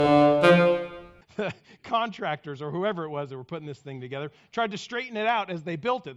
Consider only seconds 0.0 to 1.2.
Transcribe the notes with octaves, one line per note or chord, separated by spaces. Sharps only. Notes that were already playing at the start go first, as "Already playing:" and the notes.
Already playing: D3
F3